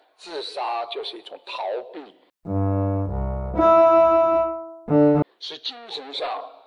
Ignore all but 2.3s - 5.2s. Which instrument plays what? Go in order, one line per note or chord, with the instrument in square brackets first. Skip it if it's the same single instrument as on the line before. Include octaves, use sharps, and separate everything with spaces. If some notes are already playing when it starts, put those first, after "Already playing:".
[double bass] G2
C2
E4
D3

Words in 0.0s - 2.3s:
自杀就是一种逃避，